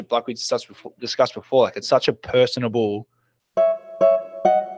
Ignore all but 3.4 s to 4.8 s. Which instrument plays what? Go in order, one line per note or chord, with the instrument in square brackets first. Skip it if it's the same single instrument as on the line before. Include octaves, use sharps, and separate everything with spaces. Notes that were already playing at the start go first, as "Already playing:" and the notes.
[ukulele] C#5 E5
C#5 E5
D#5 F#5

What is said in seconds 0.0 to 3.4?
a like we discussed before, discussed before, like it's such a personable